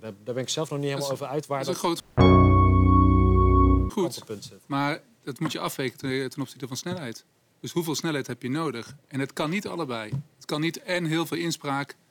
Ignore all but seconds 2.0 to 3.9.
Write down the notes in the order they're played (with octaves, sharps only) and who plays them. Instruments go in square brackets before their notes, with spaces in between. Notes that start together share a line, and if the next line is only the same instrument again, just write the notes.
[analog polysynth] B1 F#2 C#6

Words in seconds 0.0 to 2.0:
Daar, daar ben ik zelf nog niet helemaal over uit waar dat, is een groot